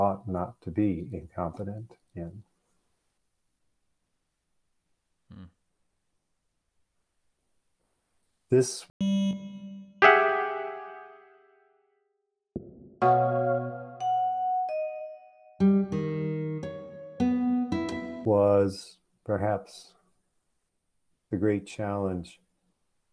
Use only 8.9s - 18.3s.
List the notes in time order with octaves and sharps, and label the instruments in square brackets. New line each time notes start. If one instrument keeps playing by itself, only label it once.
[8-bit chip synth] G3
[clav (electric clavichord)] G4 G#4 E5 F#5
[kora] B2 [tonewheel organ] C#5 F5 [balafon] F#5
[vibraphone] F#5
D#5
[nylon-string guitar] G3
D#3
C#5
B3
E4
E5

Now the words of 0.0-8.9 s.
ought not to be incompetent in. This